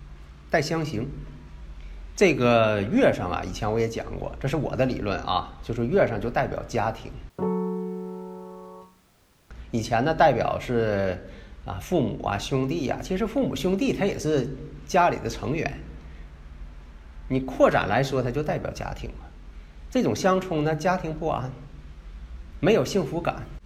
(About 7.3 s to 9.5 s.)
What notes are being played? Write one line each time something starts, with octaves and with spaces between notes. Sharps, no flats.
F#3 A4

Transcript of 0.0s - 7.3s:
带相刑。这个月上啊，以前我也讲过，这是我的理论啊，就是月上就代表家庭。